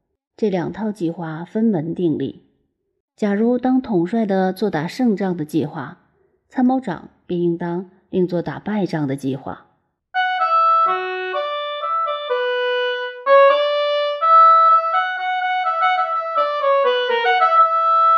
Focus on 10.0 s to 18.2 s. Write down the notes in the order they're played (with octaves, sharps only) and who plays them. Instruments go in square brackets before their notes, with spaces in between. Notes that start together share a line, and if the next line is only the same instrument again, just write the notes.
[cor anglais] F#5
E5
F#4
D5
E5
D5
B4
C#5
D5
E5
E5
F#5
F#5
F#5
E5
F#5
E5
E5
D5
C#5
B4
A#4
F#5
E5
E5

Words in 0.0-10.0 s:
这两套计划分门定立。假如当统帅的做打胜仗的计划，参谋长便应当另做打败仗的计划，